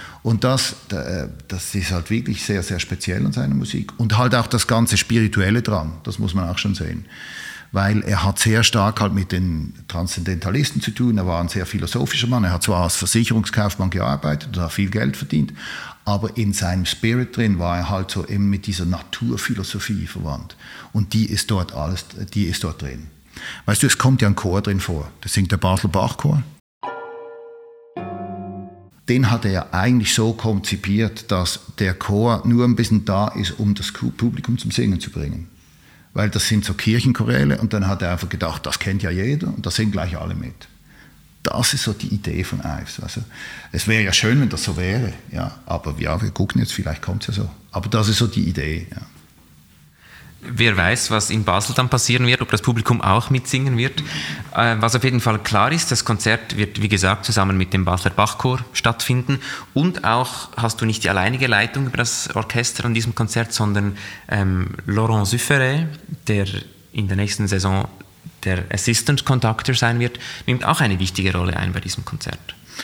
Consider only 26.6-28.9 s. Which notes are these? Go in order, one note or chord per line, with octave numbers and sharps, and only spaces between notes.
A#4 D5 G5 G#5 B5
G2 F#3 F4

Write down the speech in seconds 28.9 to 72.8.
Den hat er eigentlich so konzipiert, dass der Chor nur ein bisschen da ist, um das Publikum zum Singen zu bringen weil das sind so Kirchenchoräle und dann hat er einfach gedacht, das kennt ja jeder und da singen gleich alle mit. Das ist so die Idee von Ives. Also, es wäre ja schön, wenn das so wäre, ja, aber ja, wir gucken jetzt, vielleicht kommt es ja so. Aber das ist so die Idee. Ja. Wer weiß, was in Basel dann passieren wird, ob das Publikum auch mitsingen wird. Äh, was auf jeden Fall klar ist, das Konzert wird, wie gesagt, zusammen mit dem Basler Bachchor stattfinden. Und auch hast du nicht die alleinige Leitung über das Orchester an diesem Konzert, sondern ähm, Laurent Sufferet, der in der nächsten Saison der Assistant Conductor sein wird, nimmt auch eine wichtige Rolle ein bei diesem Konzert.